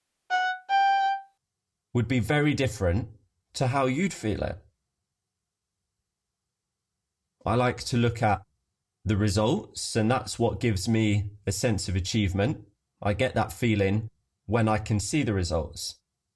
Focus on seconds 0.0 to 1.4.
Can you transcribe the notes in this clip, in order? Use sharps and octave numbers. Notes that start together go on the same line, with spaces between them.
F#5
G5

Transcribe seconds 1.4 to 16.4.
would be very different to how you'd feel it. I like to look at the results and that's what gives me a sense of achievement. I get that feeling when I can see the results.